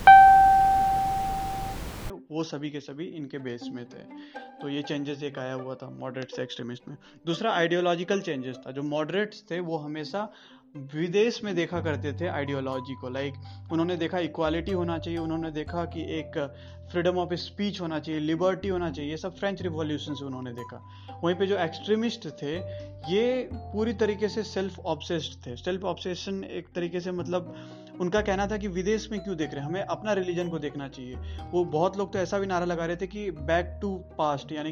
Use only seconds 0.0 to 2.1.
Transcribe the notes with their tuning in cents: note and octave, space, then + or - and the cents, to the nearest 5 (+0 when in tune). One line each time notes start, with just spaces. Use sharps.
G5 -15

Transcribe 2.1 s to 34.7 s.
वो सभी के सभी इनके बेस में थे। तो ये चेंजेस एक आया हुआ था मॉडरेट से एक्सट्रीमिस्ट में। दूसरा आइडियोलॉजिकल चेंजेस था। जो मॉडरेट्स थे, वो हमेशा विदेश में देखा करते थे आइडियोलॉजी को। लाइक उन्होंने देखा इक्वालिटी होना चाहिए, उन्होंने देखा कि एक फ्रीडम ऑफ़ स्पीच होना चाहिए लिबर्टी होना चाहिए, ये सब फ्रेंच रिवॉल्यूशन से उन्होंने देखा। वहीं पे जो एक्सट्रीमिस्ट थे, ये पूरी तरीके से सेल्फ ऑब्सेस्ड थे। सेल्फ ऑब्सेशन एक तरीके से मतलब उनका कहना था कि विदेश में क्यों देख रहे हैं? हमें अपना रिलीजन को देखना चाहिए। वो बहुत लोग तो ऐसा भी नारा लगा रहे थे कि बैक टू पास्ट यानी